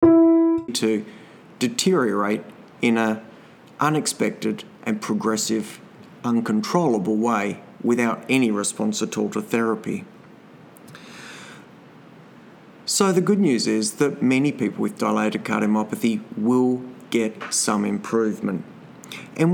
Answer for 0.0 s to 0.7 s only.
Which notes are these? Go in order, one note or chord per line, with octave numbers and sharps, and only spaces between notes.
E4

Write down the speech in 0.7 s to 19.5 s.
to deteriorate in a unexpected and progressive, uncontrollable way without any response at all to therapy. So, the good news is that many people with dilated cardiomyopathy will get some improvement. And